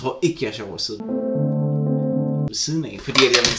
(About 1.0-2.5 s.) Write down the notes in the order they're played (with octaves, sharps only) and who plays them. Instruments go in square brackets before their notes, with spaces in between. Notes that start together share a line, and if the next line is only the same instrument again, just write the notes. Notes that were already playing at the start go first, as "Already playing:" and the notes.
Already playing: [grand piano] A3
C4
D3
A3
C4
D3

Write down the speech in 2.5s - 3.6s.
ved siden af, fordi at jeg vil